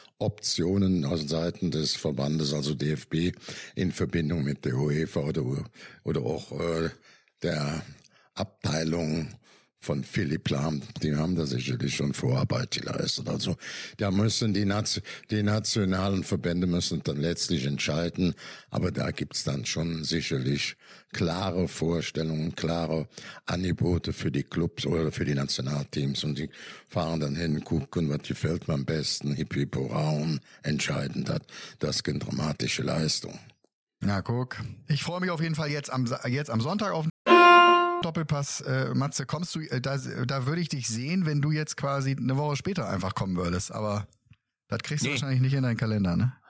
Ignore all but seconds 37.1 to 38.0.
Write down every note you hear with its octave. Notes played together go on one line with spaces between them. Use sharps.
F4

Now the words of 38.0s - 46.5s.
Doppelpass. Äh, Matze, kommst du? Äh, da, da würde ich dich sehen, wenn du jetzt quasi eine Woche später einfach kommen würdest. Aber das kriegst du wahrscheinlich nicht in deinen Kalender, ne?